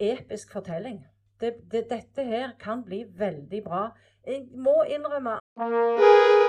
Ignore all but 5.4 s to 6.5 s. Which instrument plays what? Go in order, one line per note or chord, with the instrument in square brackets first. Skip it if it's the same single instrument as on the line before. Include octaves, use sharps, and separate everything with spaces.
[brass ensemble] A#3
[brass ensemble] G#4 [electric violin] A#4 B4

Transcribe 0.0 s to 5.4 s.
episk fortelling. Det, det, dette her kan bli veldig bra. Jeg må innrømme